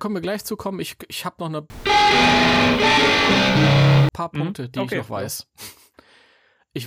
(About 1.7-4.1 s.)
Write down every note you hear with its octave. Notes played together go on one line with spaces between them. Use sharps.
G4 G#5
B3 G4 G#4 A#4 B4 G#5
G#4 D5 A5
C#4 G#4 A#4
G3 G4 C5 D5
C#3 D#4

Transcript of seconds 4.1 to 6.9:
paar Mhm. Punkte, die Okay. ich noch weiß. Ich